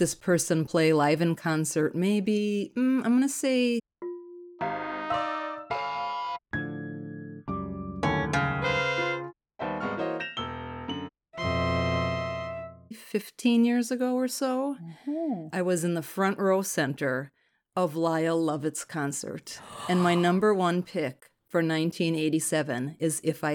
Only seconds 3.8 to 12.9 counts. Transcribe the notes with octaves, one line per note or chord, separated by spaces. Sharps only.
F4
G#1 D#4 G4 F5 A#5
D5 F5 C6 E6
A4 C#5 F5 G#5 B5
A2 D3 F3 G#6
C#2 F#2 G3 D6
D#2 A2 D3 C#4
C#3
B4 C5 F5
F4
D#2 G3 B3 C5 E5 G5
G#1 G3 G#3 B3 C#6 F6
E3 A#3 F#4 C5 C#5 D#5
G6 A#6 E7 F7
E1 E6 G7
F#2 D3 F#7
F2 B2 D#5 E5 C6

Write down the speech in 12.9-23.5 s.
15 years ago or so. Mm-hmm. I was in the front row center of Lyle Lovett's concert. and my number one pick for 1987 is If I